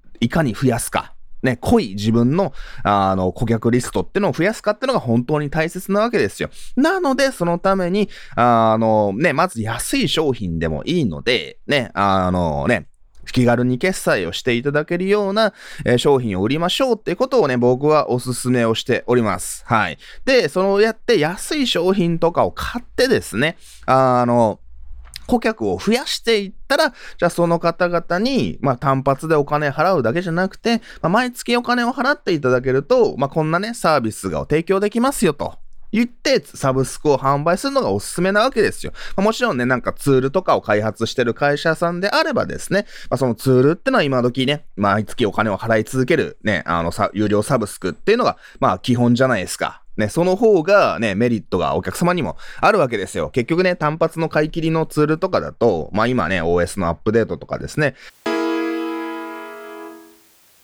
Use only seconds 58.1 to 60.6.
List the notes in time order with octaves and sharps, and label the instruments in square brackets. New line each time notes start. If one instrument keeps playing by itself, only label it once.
[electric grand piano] A#3 E4 G#4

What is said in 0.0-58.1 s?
いかに増やすか。ね、濃い自分の、あの、顧客リストってのを増やすかってのが本当に大切なわけですよ。なので、そのために、あの、ね、まず安い商品でもいいので、ね、あのね、気軽に決済をしていただけるような、えー、商品を売りましょうってことをね、僕はお勧めをしております。はい。で、そのやって安い商品とかを買ってですね、あの、顧客を増やしていったら、じゃあその方々に、まあ単発でお金払うだけじゃなくて、まあ、毎月お金を払っていただけると、まあこんなね、サービスが提供できますよと。言ってサブスクを販売するのがおすすめなわけですよ。まあ、もちろんね、なんかツールとかを開発してる会社さんであればですね、まあ、そのツールってのは今時ね、毎月お金を払い続けるね、あのさ、有料サブスクっていうのが、まあ基本じゃないですか。ね、その方がね、メリットがお客様にもあるわけですよ。結局ね、単発の買い切りのツールとかだと、まあ今ね、OS のアップデートとかですね、